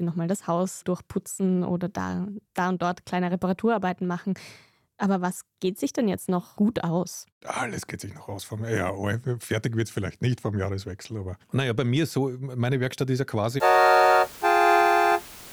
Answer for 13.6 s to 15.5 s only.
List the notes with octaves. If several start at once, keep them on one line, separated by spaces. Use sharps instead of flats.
F#4 A#4 C#5 D#5 A5 F6
F4 G#4 G5 A5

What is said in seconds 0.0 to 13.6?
sie nochmal das Haus durchputzen oder da, da und dort kleine Reparaturarbeiten machen. Aber was geht sich denn jetzt noch gut aus? Alles geht sich noch aus. Vom, ja, fertig wird es vielleicht nicht vom Jahreswechsel, aber naja, bei mir so, meine Werkstatt ist ja quasi